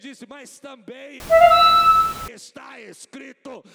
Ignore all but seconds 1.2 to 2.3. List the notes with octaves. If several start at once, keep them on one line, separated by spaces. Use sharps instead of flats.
E5
F5
E6